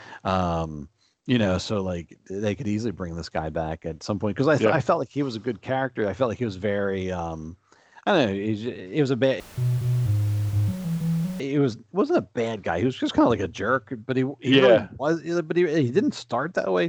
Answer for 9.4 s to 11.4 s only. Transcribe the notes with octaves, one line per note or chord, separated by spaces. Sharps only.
B2
B2
G#2
G#2
F#3
E3
E3
F#3